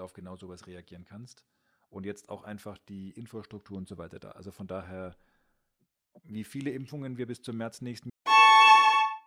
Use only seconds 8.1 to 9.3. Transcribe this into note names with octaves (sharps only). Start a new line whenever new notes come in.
A5 C#6